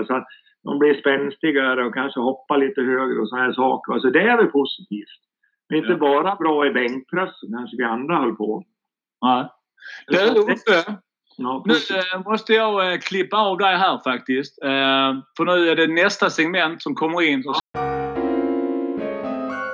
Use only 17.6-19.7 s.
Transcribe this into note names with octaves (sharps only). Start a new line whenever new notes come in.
C#2 A#4 F#5 D6
C4 C#4 E4 F4 A#4
G#3 A3 C#5 D#5
C4 E5 D#6
C5 C#6 F6 F#6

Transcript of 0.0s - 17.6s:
Så att de blir spänstigare och kanske hoppar lite högre och sådana här saker. va. Så det är väl positivt. Men inte Ja. bara bra i bänkpress som kanske vi andra höll på. Nej. Du Uffe. Ja, Nu eh, måste jag eh, klippa av dig här faktiskt. Eh, för nu är det nästa segment som kommer in och Ja.